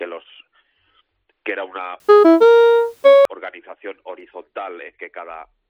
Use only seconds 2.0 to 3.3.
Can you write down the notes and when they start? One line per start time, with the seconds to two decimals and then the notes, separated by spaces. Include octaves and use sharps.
2.09 G#4
2.24 E4
2.41 A#4
3.05 C#5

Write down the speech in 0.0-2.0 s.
los que era una